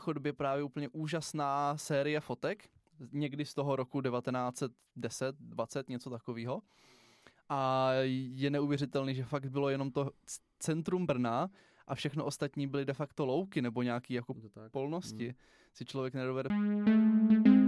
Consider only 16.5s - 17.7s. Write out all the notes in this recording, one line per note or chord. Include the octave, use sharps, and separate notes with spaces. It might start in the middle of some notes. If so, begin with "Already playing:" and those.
Already playing: G#3
A3
A3
G#3 C4